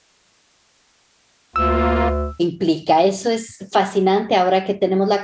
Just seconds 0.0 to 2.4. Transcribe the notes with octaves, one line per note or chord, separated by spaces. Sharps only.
D2 A#3 F4 E6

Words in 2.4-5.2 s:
implica, eso es fascinante ahora que tenemos la